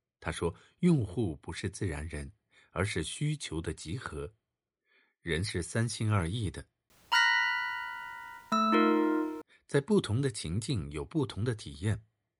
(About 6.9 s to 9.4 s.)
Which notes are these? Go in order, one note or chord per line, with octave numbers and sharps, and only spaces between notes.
A#5 B5 F6 F#6 A#6 B6
A3 E6
D#4 F4 A#4